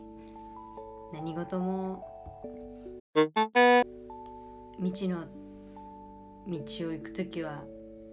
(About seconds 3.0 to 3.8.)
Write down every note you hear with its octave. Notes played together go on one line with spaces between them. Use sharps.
D#3
A3
B3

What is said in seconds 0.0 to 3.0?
何事も